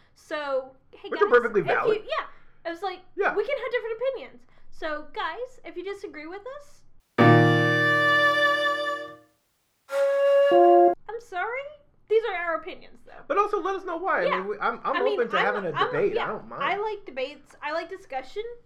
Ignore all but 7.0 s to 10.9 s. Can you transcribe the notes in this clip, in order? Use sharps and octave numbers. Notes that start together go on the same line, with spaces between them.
A#2 D#3 D5
C#5
F4